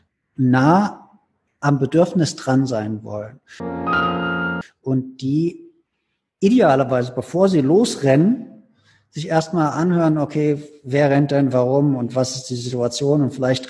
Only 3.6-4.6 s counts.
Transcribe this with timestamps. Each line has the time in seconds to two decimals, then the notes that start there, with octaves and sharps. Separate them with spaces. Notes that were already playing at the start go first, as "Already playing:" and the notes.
Already playing: F2 F3 A#3 C#4
3.87 D#6
3.93 F6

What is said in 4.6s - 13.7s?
und die idealerweise, bevor sie losrennen, sich erstmal anhören, okay, wer rennt denn, warum und was ist die Situation und vielleicht